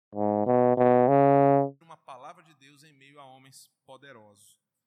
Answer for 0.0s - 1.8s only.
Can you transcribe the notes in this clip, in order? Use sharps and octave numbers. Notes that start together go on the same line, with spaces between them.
G#2
B2
B2
C#3